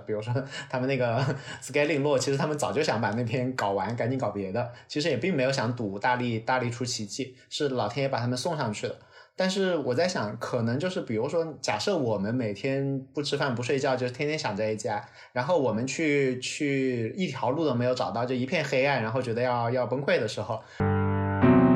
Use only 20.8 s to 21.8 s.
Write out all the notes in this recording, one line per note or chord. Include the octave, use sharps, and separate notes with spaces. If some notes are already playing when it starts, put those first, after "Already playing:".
Already playing: G2 D3 G3
E2 C3 F#3 C4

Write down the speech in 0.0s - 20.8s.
比如说他们那个 Scaling 落，其实他们早就想把那篇搞完，赶紧搞别的，其实也并没有想赌大力大力出奇迹，是老天爷把他们送上去的。但是我在想，可能就是比如说，假设我们每天不吃饭不睡觉，就是天天想着 A 加，然后我们去去一条路都没有找到，就一片黑暗，然后觉得要要崩溃的时候。